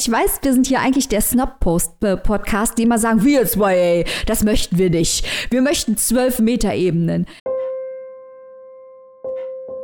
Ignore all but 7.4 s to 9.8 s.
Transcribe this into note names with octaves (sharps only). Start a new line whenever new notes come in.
C5
C5
C5